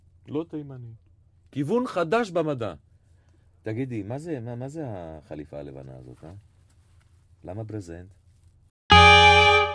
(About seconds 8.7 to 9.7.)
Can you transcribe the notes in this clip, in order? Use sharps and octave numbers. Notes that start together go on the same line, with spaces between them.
F2 G#4 D5 G5